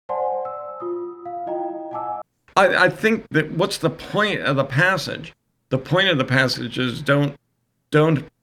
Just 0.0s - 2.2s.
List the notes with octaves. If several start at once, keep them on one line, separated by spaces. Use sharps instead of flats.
C5 D5 F#5 G#5 A5 C6
E6
F4 D#6
F5
E4 F4 D#5 G5 A#5
D#5 F#5 G#5 A5 D6 E6